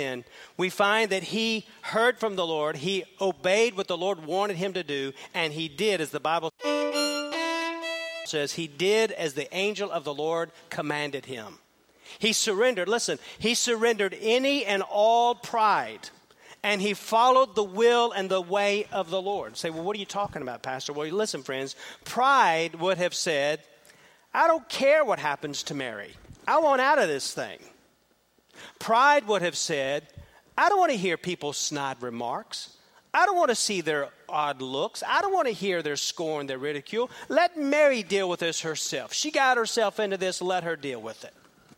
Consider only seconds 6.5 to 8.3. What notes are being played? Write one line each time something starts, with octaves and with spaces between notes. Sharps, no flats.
D4 B4
D4 F6
E4
E5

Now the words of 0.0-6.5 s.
in, we find that he heard from the Lord, he obeyed what the Lord wanted him to do, and he did, as the Bible